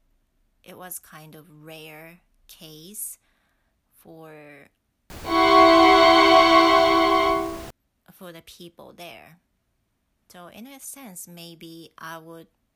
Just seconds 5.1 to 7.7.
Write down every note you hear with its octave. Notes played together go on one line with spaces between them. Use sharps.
E4 G4 F#5 C6 C#6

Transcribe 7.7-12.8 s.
for the people there. So in a sense, maybe I would,